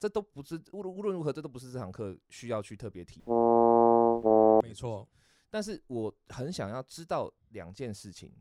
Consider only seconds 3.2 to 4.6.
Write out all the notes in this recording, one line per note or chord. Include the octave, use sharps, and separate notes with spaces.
A#2
A2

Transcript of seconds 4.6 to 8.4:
没。错，但是我很想要知道两件事情。